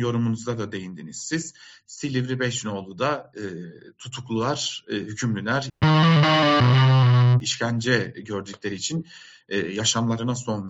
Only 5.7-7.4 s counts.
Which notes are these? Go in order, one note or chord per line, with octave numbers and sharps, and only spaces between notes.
D#3
E3
D3
D#3
D3
B2
C3
B2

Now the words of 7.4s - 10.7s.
işkence gördükleri için e, yaşamlarına son